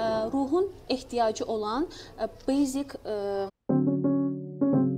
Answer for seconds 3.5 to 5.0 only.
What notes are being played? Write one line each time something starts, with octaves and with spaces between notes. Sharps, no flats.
D3 F#3 C4
C#4
C#4
C#4
C#3 F#3 C4